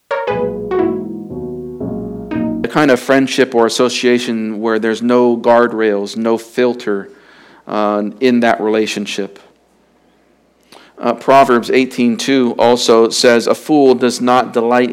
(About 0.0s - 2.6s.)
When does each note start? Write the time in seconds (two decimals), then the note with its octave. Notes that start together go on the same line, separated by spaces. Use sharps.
0.11 A#4 C#5
0.27 B1 A#2 G#3 G#4 B4
0.71 F#4
0.78 G#2 E3 A#3 D#4 E4
1.29 D#2 D#3 F#3 B3
1.80 B1 A#2 G#3 C#4
2.31 B1 A#2 A#3 C#4 D#4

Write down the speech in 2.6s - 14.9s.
a, kind of friendship or association where there's no guardrails, no filter uh, in that relationship. Uh, Proverbs 18:2 also says, "A fool does not delight